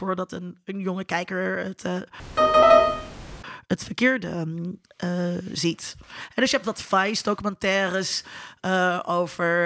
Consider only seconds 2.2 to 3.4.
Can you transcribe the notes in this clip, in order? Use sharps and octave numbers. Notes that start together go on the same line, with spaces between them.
D#5
D#5
E5
D#5